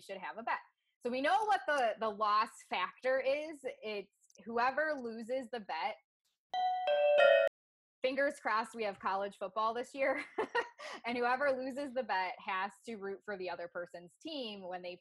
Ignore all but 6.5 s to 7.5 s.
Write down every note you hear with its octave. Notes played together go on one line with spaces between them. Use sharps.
F#5
D5
C#5 E5 F5 F6 A#6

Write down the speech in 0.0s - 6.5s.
should have a bet so we know what the the loss factor is it's whoever loses the bet